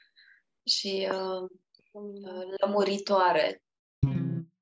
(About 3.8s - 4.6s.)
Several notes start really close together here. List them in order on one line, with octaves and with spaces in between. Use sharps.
C3 C4 F#3 E3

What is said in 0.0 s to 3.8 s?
și uh, uh, lămuritoare.